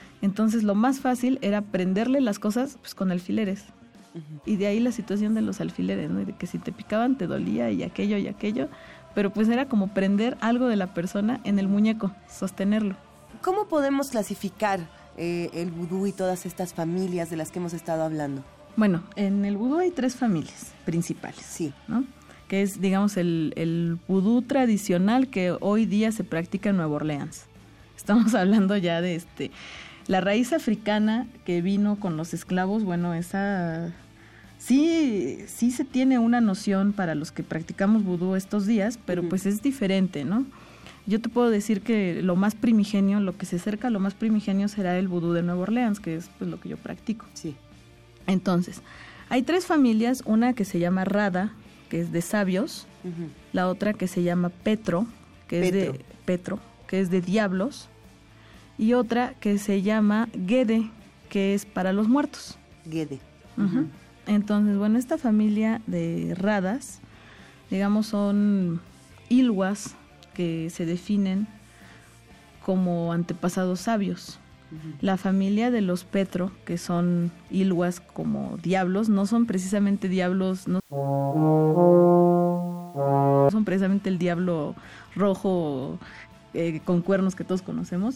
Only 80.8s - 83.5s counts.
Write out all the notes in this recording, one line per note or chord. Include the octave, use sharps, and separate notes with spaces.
C#3
D#3
F3
C#3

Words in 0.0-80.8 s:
Entonces lo más fácil era prenderle las cosas pues con alfileres. Y de ahí la situación de los alfileres, ¿no? De que si te picaban te dolía y aquello y aquello pero pues era como prender algo de la persona en el muñeco, sostenerlo. ¿Cómo podemos clasificar eh, el vudú y todas estas familias de las que hemos estado hablando? Bueno, en el vudú hay tres familias principales. Sí. ¿no? Que es, digamos, el, el vudú tradicional que hoy día se practica en Nueva Orleans. Estamos hablando ya de este. La raíz africana que vino con los esclavos, bueno, esa sí, sí se tiene una noción para los que practicamos vudú estos días, pero pues es diferente, ¿no? Yo te puedo decir que lo más primigenio, lo que se acerca a lo más primigenio será el vudú de Nueva Orleans, que es pues lo que yo practico. Sí. Entonces, hay tres familias, una que se llama Rada, que es de sabios, la otra que se llama Petro, que es de Petro, que es de diablos, y otra que se llama Gede, que es para los muertos. Gede. Entonces, bueno, esta familia de radas, digamos, son ilwas que se definen como antepasados sabios. La familia de los Petro, que son ilwas como diablos, no son precisamente diablos, no